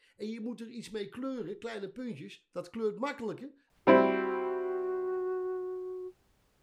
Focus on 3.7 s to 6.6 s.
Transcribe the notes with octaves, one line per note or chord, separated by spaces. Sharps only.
G3 C4 E4 F#4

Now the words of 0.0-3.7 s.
En je moet er iets mee kleuren, kleine puntjes. Dat kleurt makkelijker.